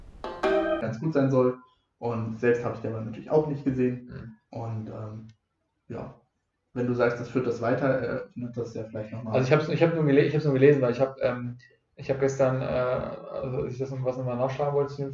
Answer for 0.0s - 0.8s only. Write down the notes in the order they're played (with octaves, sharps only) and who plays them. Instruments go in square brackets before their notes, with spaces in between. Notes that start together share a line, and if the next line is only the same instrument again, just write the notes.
[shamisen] F3
[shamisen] D#3 E3 G3 [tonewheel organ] E4 D#5 G5